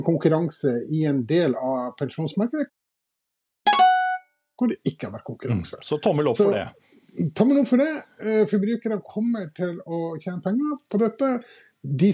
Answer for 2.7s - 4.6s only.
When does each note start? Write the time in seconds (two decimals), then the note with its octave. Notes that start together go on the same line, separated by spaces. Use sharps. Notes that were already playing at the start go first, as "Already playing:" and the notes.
3.67 G#5
3.73 C#6
3.79 F#5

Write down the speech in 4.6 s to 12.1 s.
hvor det ikke har vært konkurranse. Mm. Så tommel opp for det. Tommel opp for det. Eh, forbrukerne kommer til å tjene penger på dette. De